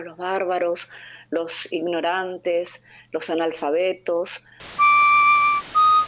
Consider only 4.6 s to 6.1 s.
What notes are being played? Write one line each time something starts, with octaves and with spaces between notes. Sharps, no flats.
D6
D#6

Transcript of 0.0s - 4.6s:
los bárbaros, los ignorantes, los analfabetos,